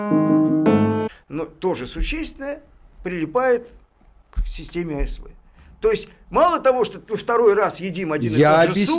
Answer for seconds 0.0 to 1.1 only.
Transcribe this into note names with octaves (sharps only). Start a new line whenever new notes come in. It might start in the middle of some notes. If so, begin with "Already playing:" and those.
Already playing: G#3
D#3
D#3
D#3
G#2 A3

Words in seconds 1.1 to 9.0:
но тоже существенная, прилипает к системе АСВ. То есть, мало того, что мы второй раз едим один Я и тот же суп,